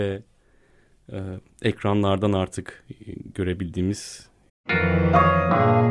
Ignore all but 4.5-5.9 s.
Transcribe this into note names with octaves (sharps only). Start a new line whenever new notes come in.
F2 D#3 E3 F4 F#4 A#4
C#5 D#5 F5
G2 A#2 D3 G#4